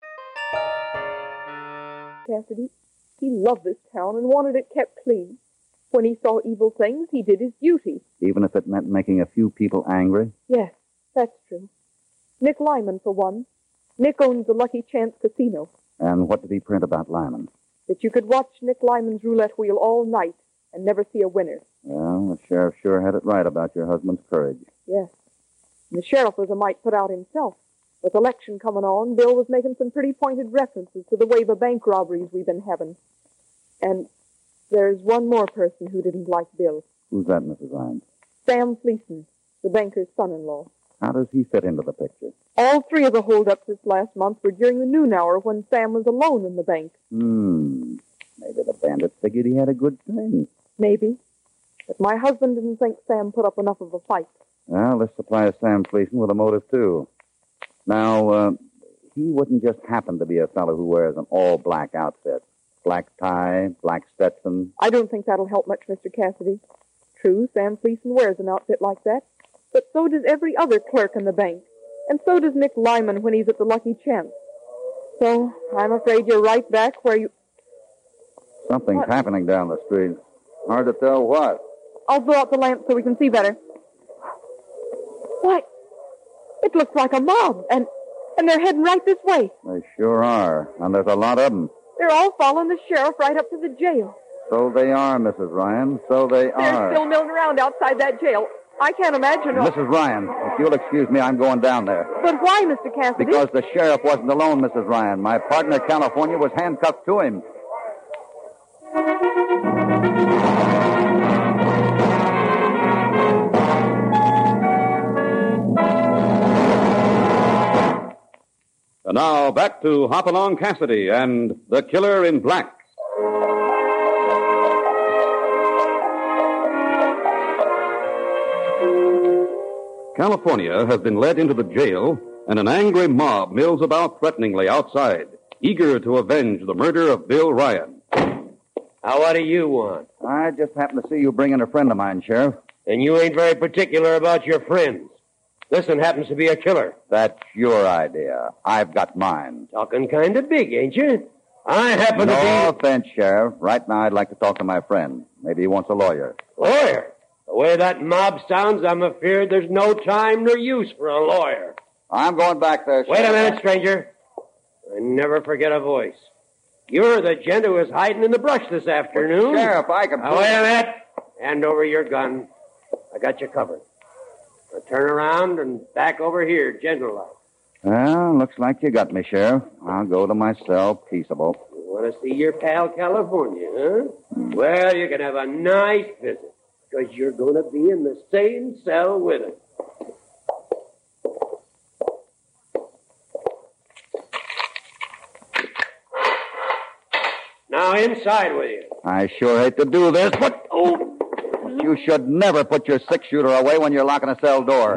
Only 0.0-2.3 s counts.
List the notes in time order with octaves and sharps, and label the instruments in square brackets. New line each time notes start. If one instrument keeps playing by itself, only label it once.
[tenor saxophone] D#5
C5
[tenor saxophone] D5 [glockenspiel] A#5 A6 F7
[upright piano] D#5 G#5 [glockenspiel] F6 D7
[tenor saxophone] C#3 [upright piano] D5
[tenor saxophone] D3